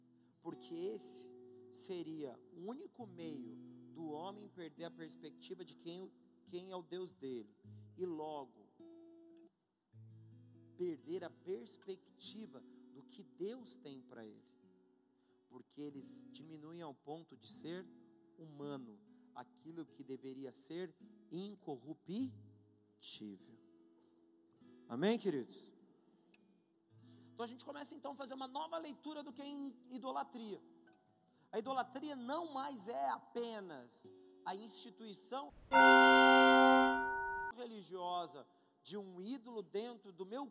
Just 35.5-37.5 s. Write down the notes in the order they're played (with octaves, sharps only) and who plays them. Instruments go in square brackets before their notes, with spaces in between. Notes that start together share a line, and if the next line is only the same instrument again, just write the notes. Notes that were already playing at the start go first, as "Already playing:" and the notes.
[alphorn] C4 [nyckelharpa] G4 F5 [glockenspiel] A#5 F#6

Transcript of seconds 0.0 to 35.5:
Porque esse seria o único meio do homem perder a perspectiva de quem quem é o Deus dele, e logo perder a perspectiva do que Deus tem para ele, porque eles diminuem ao ponto de ser humano, aquilo que deveria ser incorruptível. Amém, queridos? Então a gente começa então a fazer uma nova leitura do que é idolatria. A idolatria não mais é apenas a instituição